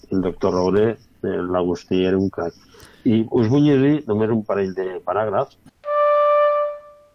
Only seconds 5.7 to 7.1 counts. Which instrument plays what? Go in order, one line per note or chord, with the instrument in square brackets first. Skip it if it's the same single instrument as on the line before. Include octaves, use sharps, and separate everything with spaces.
[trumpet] D5